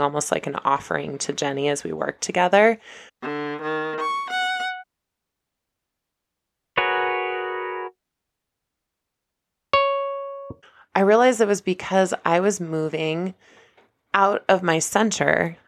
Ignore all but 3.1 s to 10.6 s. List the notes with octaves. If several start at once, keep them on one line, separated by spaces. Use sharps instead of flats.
D3
D#3
C#6
F#5
F#4 G#4 A#4 B4 C#5
C#5